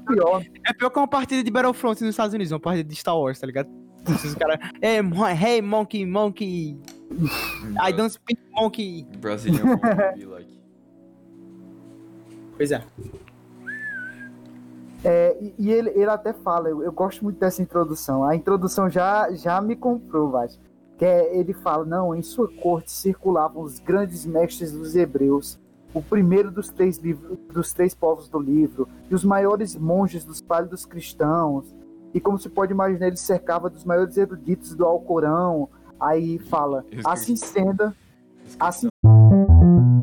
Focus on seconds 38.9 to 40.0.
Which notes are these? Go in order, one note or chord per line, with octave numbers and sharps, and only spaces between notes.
A2
G3
E2
F3
B2